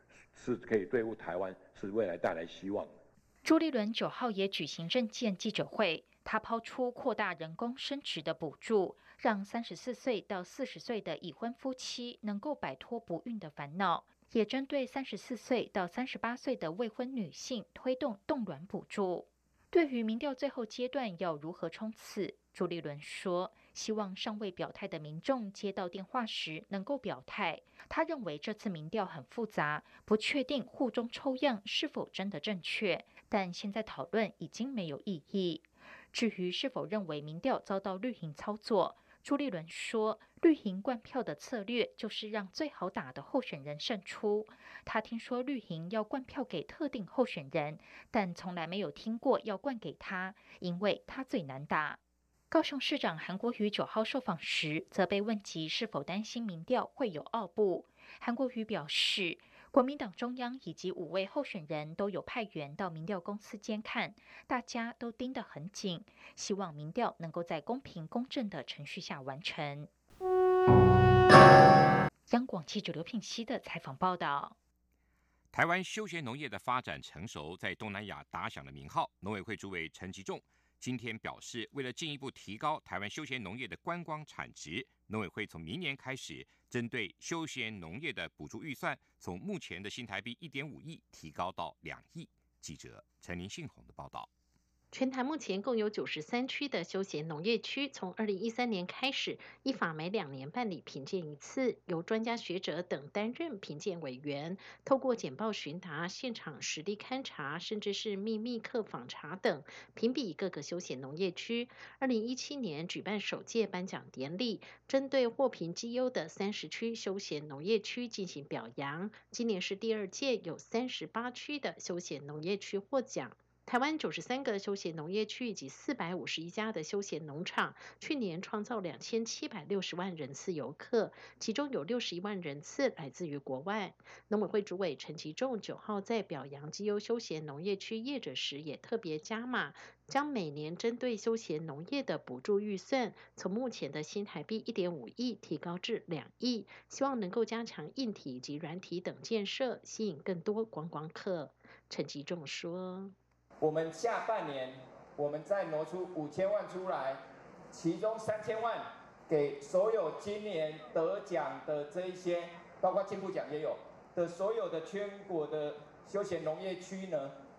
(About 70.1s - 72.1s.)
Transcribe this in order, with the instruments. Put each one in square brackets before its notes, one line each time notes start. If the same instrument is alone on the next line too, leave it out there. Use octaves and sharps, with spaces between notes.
[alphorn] F#4
[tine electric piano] B1 G2 B2
[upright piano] D#1 C#2 [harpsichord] G3 G4 C#5 [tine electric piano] E6 G#6 A6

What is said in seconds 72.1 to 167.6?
央广记者刘品熙的采访报道：台湾休闲农业的发展成熟，在东南亚打响了名号。农委会主委陈吉仲。今天表示，为了进一步提高台湾休闲农业的观光产值，农委会从明年开始，针对休闲农业的补助预算，从目前的新台币一点五亿提高到两亿。记者陈林信宏的报道。全台目前共有九十三区的休闲农业区，从二零一三年开始，依法每两年办理评鉴一次，由专家学者等担任评鉴委员，透过简报询答、现场实地勘查，甚至是秘密客访查等，评比各个休闲农业区。二零一七年举办首届颁奖典礼，针对获评绩优的三十区休闲农业区进行表扬。今年是第二届，有三十八区的休闲农业区获奖。台湾九十三个休闲农业区以及四百五十一家的休闲农场，去年创造两千七百六十万人次游客，其中有六十一万人次来自于国外。农委会主委陈其仲九号在表扬绩优休闲农业区业者时，也特别加码，将每年针对休闲农业的补助预算，从目前的新台币一点五亿提高至两亿，希望能够加强硬体及软体等建设，吸引更多观光客。陈其仲说。我们下半年，我们再挪出五千万出来，其中三千万给所有今年得奖的这一些，包括进步奖也有的所有的全国的休闲农业区呢，